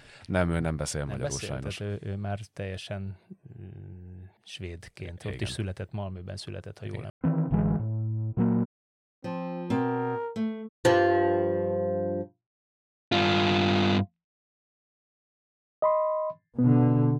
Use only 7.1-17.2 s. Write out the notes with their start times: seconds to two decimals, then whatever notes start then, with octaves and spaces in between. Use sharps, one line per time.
7.24 D#3 E3 C4
7.51 A1 D3 E3 G#3
7.79 A2
8.37 A#2 F#3 A#3
9.24 F3 C4
9.70 B2 C4 A#4
10.36 A3
10.85 G2 F3
13.12 G2 F4
15.82 D#5 B5 C6
16.59 B2 D3 B3